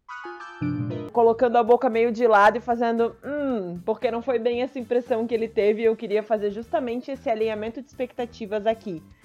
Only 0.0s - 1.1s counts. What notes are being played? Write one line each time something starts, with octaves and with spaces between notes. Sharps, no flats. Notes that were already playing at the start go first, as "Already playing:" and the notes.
B5 C#6 D#6 F6 F#6
F4 G#5
A5 D6 E6 G6
G2 C3 F3 D4 D7
A#2 G#3
F4 A#4 B4 D#5 E5